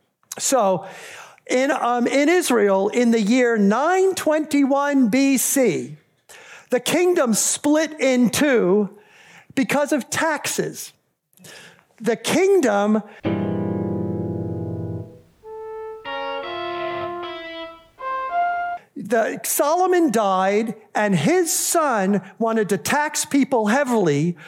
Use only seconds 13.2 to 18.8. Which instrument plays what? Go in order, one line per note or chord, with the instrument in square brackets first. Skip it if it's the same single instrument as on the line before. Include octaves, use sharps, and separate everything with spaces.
[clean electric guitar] G2 A#2 E3 F3 G3 G#3
[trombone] A4
[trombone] C#4 [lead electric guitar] A#4
[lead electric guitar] C#2 E5 [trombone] F4
[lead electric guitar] E4
[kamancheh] C5
F5